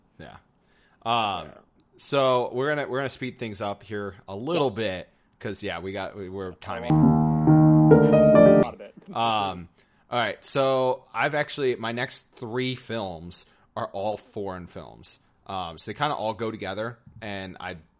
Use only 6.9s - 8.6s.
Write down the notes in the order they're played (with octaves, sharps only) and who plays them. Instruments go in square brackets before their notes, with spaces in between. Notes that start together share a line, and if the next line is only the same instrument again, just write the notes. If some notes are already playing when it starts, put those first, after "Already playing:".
Already playing: [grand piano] D#2 D#3
D#2
D#3
D2 A#4
D#5
D3 F3 D5
G4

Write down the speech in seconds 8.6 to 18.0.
A lot of it. um, all right. So I've actually my next three films are all foreign films. Um, so they kind of all go together, and I'm